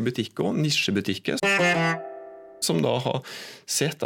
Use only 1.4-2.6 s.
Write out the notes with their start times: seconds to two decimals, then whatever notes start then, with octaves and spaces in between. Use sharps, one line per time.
1.43 G3
1.59 F3
1.74 E3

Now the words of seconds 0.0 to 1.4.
butikker og nisjebutikker